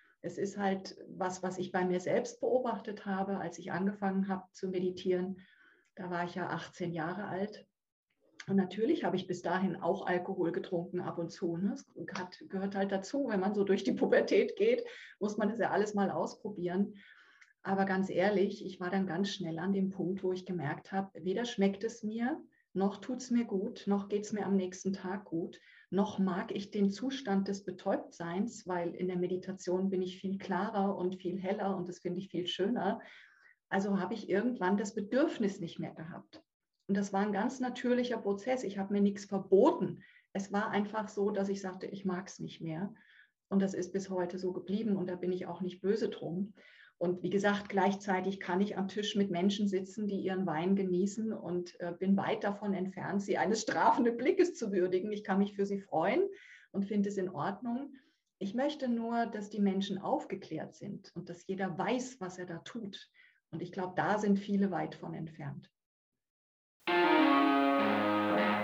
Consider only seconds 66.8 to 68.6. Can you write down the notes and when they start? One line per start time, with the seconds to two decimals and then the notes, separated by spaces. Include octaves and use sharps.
66.88 F3
67.04 D#3
67.18 C#3
67.79 G#2
68.30 F2
68.38 G#2